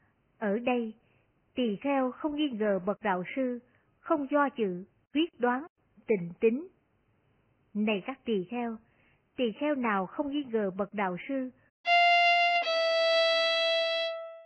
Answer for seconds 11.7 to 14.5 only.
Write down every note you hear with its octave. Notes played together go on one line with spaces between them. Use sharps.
F5
E5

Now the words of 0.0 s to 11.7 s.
ở đây, tỳ kheo không nghi ngờ bậc đạo sư, không do dự, quyết đoán, tình tính. Này các tỳ kheo, tỳ kheo nào không nghi ngờ bậc đạo sư,